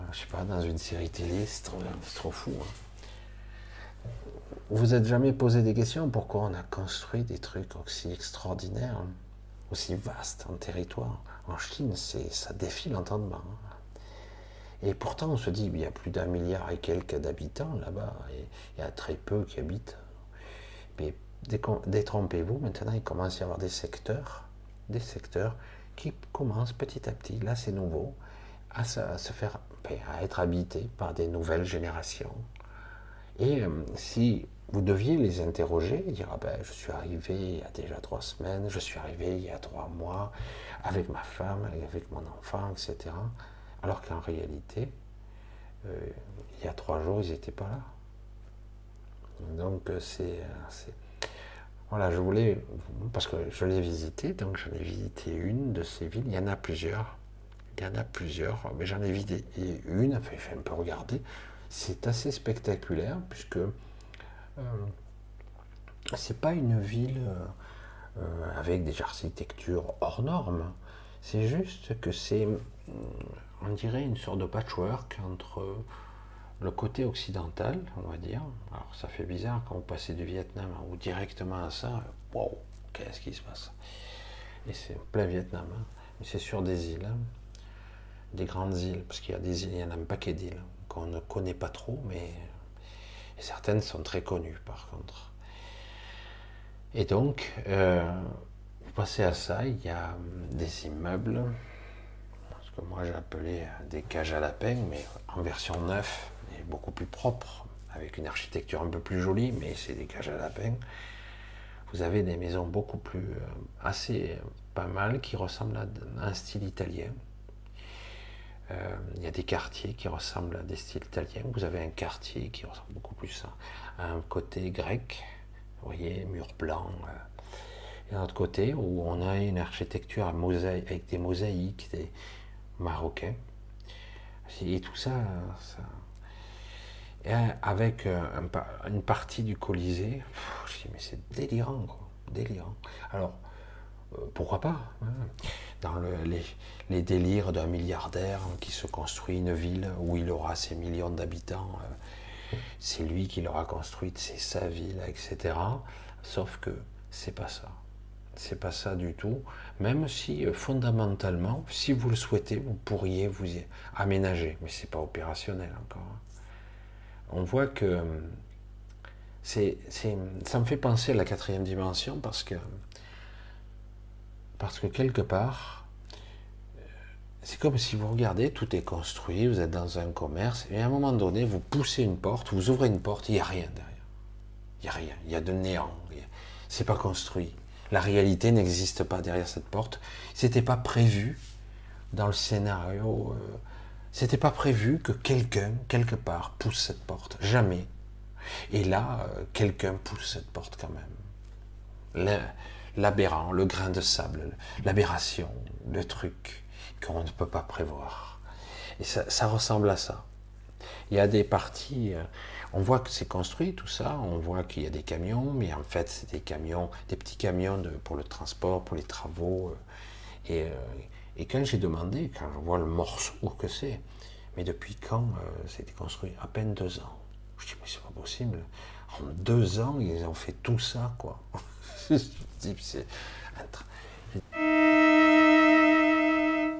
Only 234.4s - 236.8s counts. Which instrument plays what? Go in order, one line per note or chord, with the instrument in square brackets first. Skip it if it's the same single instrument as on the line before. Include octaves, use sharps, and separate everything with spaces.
[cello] D#4 E5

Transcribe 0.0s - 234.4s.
je sais pas, dans une série télé, c'est trop, fou. Hein. Vous êtes jamais posé des questions Pourquoi on a construit des trucs aussi extraordinaires, hein, aussi vastes en territoire? En Chine, ça défie l'entendement. Et pourtant, on se dit, il y a plus d'un milliard et quelques d'habitants là-bas, et il y a très peu qui habitent. Mais détrompez-vous, maintenant, il commence à y avoir des secteurs, des secteurs qui commence petit à petit, là c'est nouveau, à se, faire, à être habité par des nouvelles générations. Et euh, si vous deviez les interroger, dire ah ben, je suis arrivé il y a déjà trois semaines, je suis arrivé il y a trois mois avec ma femme, avec mon enfant, etc. Alors qu'en réalité, euh, il y a trois jours, ils n'étaient pas là. Donc euh, c'est voilà, je voulais, parce que je l'ai visité, donc j'en ai visité une de ces villes. Il y en a plusieurs. Il y en a plusieurs, mais j'en ai visité une, enfin, j'ai un peu regardé. C'est assez spectaculaire, puisque euh, c'est pas une ville euh, avec des architectures hors normes. C'est juste que c'est, on dirait, une sorte de patchwork entre le côté occidental, on va dire, alors ça fait bizarre quand vous passez du Vietnam ou directement à ça, wow, qu'est-ce qui se passe? Et c'est plein Vietnam, hein. mais c'est sur des îles, hein. des grandes îles, parce qu'il y a des îles, il y en a un paquet d'îles qu'on ne connaît pas trop, mais certaines sont très connues par contre. Et donc, euh, vous passez à ça, il y a des immeubles, que moi j'ai appelé des cages à lapins, mais en version 9, beaucoup plus propre, avec une architecture un peu plus jolie, mais c'est des cages à lapins. Vous avez des maisons beaucoup plus euh, assez pas mal qui ressemblent à un style italien. Euh, il y a des quartiers qui ressemblent à des styles italiens. Vous avez un quartier qui ressemble beaucoup plus à, un côté grec, vous voyez, mur blanc. Euh. et un autre côté où on a une architecture avec des mosaïques, des marocains. Et tout ça, avec euh, une partie du Colisée, je mais c'est délirant, quoi, délirant. Alors, euh, pourquoi pas hein. Dans les, délires d'un milliardaire qui se construit une ville où il aura ses millions d'habitants, euh, c'est lui qui l'aura construite, c'est sa ville, etc. Sauf que c'est pas ça. C'est pas ça du tout. Même si fondamentalement, si vous le souhaitez, vous pourriez vous y aménager, mais c'est pas opérationnel encore. Hein on voit que c'est, ça me fait penser à la quatrième dimension parce que, parce que quelque part, c'est comme si vous regardez, tout est construit, vous êtes dans un commerce, et à un moment donné, vous poussez une porte, vous ouvrez une porte, il n'y a rien derrière. Il n'y a rien, il y a de néant. C'est pas construit. La réalité n'existe pas derrière cette porte. C'était pas prévu dans le scénario. Euh, c'était pas prévu que quelqu'un, quelque part, pousse cette porte. Jamais. Et là, euh, quelqu'un pousse cette porte quand même. L'aberrant, le grain de sable, l'aberration, le truc qu'on ne peut pas prévoir. Et ça, ressemble à ça. Il y a des parties, euh, on voit que c'est construit tout ça, on voit qu'il y a des camions, mais en fait c'est des camions, des petits camions pour le transport, pour les travaux. Euh, et, et quand j'ai demandé, quand je vois le morceau que c'est, mais depuis quand c'était construit? À peine deux ans. Je dis, mais c'est pas possible. En deux ans, ils ont fait tout ça, quoi. je veux